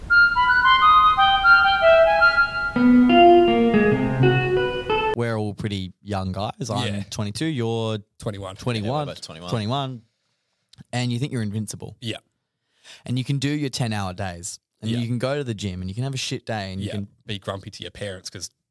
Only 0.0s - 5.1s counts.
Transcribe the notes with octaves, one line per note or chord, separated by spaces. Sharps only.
F6
B5
F#6
C6
D#6
D#6
G5
F6
G5
E5
G#5
F6
B3
F4
A#3
G#3
C3
F#4
B4
A4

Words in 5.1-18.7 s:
We're all pretty young guys. I'm Yeah. 22. You're 21. 21, about 21. 21. And you think you're invincible. Yeah, And you can do your 10 hour days. And Yeah. you can go to the gym and you can have a shit day and you yeah. can Be grumpy to your parents because